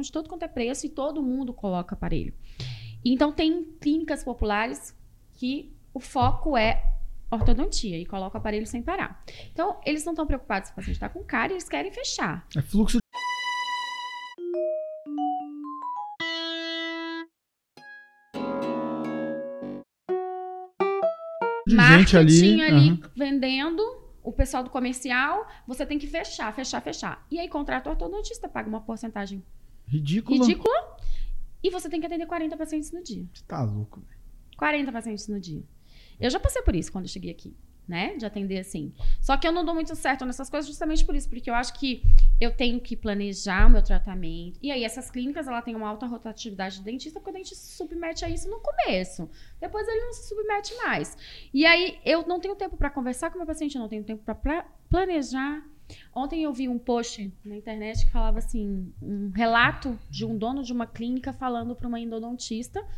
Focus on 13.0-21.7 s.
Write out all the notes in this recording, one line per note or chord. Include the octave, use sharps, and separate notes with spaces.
B5
F4
D#5
D4
F#5
D4
C6
B5
G#5
E4
G#5
F1 G#3 B3 C#4
D#2 B3 F#4 E5
C#5
G1
F#4
G4
E5
A#4